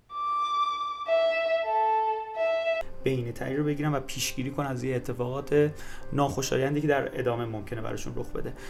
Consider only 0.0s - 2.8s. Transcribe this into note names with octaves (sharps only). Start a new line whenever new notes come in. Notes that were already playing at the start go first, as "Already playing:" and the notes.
D6
E5
A4
E5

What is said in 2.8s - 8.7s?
بهینه تری رو بگیرن و پیشگیری کنن از یه اتفاقات ناخوشایندی که در ادامه ممکنه براشون رخ بده.